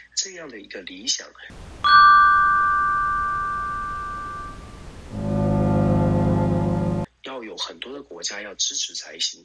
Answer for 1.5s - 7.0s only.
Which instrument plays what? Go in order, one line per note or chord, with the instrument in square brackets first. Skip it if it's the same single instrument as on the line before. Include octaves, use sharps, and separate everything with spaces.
[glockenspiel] D6 F#6 G6
[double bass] G#1 F3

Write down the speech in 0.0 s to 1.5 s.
这样的一个理想。